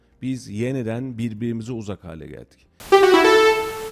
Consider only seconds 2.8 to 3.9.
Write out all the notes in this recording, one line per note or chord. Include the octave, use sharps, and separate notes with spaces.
G4
F#4
E4
A4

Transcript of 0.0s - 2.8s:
Biz yeniden birbirimize uzak hale geldik.